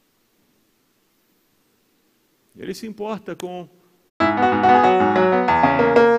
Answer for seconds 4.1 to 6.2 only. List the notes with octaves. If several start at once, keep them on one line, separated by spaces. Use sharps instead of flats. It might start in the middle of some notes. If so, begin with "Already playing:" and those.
G#2 E4
B3
F#4
G#2
F#4
B3
G#4
F#3 F#4
G#2
F#3
B3
E2
C#3
A#3
A#3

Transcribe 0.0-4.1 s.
Ele se importa com